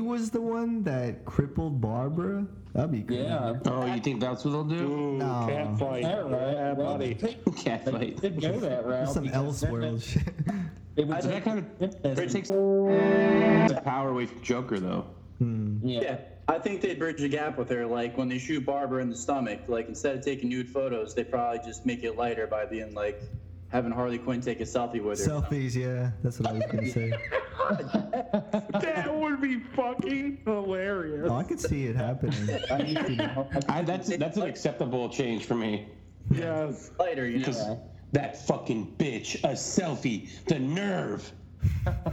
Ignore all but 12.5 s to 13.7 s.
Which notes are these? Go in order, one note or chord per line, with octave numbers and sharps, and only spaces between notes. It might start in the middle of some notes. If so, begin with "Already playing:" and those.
Already playing: G3
E3 A3